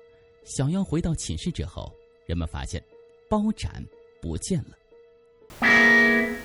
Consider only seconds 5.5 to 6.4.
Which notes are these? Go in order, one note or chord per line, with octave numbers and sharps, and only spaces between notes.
A#3 B3 E4 F#4 G#4 A#4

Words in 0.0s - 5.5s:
小妖回到寝室之后，人们发现包斩不见了。